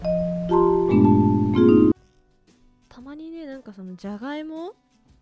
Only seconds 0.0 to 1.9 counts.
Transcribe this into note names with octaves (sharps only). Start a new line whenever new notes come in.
F3 D#5
F4 G4 A5 A#5 C6
G2 A#2 G#3 A3 B3 D4
A5
A#3 C4 F4 G#4
D#4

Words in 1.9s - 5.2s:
たまにねなんかそのじゃがいも